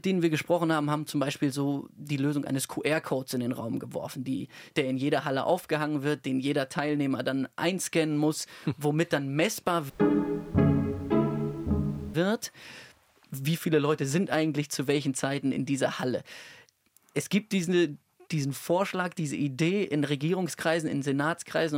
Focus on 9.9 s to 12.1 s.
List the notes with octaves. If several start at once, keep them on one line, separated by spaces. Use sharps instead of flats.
E3 G#3 D4 G#4
F#2 D3 A3 C#4 G#4
D3 A3 E4 G#4
E2 D3 G#3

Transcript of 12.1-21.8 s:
wird, wie viele Leute sind eigentlich zu welchen Zeiten in dieser Halle. Es gibt diese, diesen Vorschlag, diese Idee in Regierungskreisen, in Senatskreisen